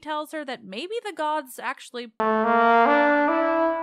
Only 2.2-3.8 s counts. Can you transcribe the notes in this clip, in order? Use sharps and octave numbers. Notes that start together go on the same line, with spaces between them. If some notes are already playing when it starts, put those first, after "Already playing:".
Already playing: A3
A#3
D4
E4